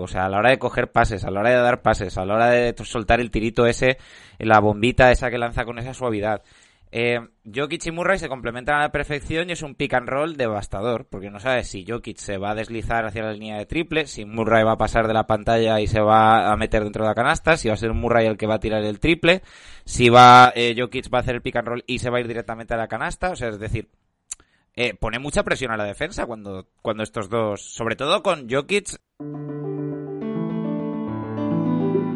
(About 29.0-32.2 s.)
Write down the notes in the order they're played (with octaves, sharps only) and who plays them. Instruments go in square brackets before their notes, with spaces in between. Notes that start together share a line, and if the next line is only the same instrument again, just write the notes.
[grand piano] D3
D3
D3
G4
D3
D3
G4
A3
E3
A3
D4
A3
A3
A2
A2
D4
E3
B3
G4
G3